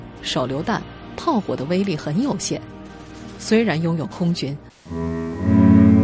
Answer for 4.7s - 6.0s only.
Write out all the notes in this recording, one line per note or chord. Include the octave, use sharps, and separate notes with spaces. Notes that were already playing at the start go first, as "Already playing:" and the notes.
E2
F#2 A2